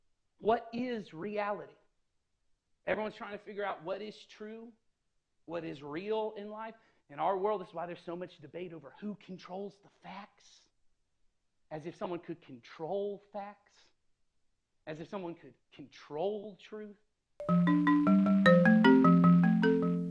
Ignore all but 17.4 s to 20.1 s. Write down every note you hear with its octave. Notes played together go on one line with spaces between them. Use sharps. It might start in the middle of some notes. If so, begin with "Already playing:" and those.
Already playing: D5
F3
D4
D4
G3
G3
F3 C5
A3
C4 G4
F3
F3
A3
C4 A4
F3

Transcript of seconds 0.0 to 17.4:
what is reality? Everyone's trying to figure out what is true, what is real in life. In our world, this is why there's so much debate over who controls the facts. As if someone could control facts, as if someone could control truth.